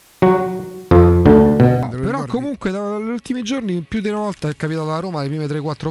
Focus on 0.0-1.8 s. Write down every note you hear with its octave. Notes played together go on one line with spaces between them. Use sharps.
F#3 F#4
F2 F3
D2 D3
B2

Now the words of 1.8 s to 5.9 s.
No, però ricordi? comunque dagli ultimi giorni più di una volta è capitato la Roma le prime 3-4